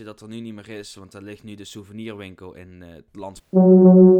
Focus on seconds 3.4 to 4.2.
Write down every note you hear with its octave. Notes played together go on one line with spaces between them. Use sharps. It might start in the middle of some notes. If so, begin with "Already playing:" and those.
F#3
F#3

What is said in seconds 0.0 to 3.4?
dat er nu niet meer is. Want daar ligt nu de souvenirwinkel in eh, het land